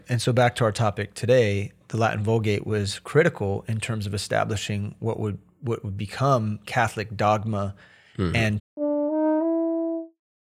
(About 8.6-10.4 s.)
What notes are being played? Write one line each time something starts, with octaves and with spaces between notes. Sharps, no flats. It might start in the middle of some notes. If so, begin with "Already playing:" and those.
D4
D#4
E4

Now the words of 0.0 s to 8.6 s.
And so back to our topic today, the Latin Vulgate was critical in terms of establishing what would what would become Catholic dogma and